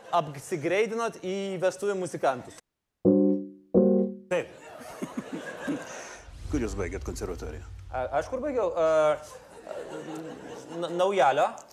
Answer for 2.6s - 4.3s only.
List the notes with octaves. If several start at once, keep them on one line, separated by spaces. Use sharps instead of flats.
G3 D4 F#4 C5
G3 A#3 F#4 C5